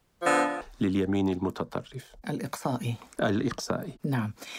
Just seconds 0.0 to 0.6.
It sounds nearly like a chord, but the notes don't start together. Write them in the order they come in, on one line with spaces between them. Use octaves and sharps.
F3 B3 D3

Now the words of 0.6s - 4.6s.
لليمين المتطرف. الإقصائي. الإقصائي. نعم.